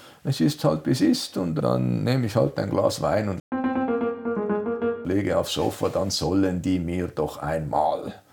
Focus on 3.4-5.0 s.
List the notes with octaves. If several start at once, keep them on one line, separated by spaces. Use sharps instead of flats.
C4
C4
C4
A#3
A#3
A#3
G#3
G#3
A#3
A#3